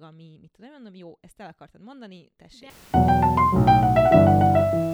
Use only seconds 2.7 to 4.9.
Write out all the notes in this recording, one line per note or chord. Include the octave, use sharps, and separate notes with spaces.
E2 B2 F#3 F#5
G5
A5
C6
B1 A2 F#3
G5
F#5
E5
F#5
G1 G2 E3 E5
F#5
F#5
E5
E3